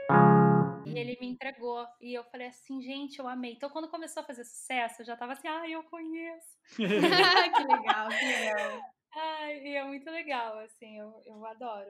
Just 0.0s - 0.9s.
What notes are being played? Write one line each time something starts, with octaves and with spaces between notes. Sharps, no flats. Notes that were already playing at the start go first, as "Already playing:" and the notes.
Already playing: C#5
C#3 F3 G#3